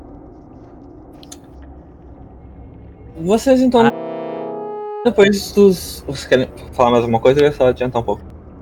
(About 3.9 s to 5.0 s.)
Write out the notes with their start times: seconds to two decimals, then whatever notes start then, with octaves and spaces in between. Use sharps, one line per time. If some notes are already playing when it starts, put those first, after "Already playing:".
Already playing: C3 E3 A#3
4.28 G#4